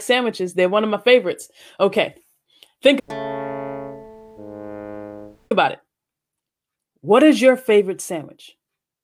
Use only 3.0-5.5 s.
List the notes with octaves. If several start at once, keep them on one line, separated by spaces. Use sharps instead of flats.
C#3 A3
G#2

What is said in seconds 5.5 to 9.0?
about it. What is your favorite sandwich?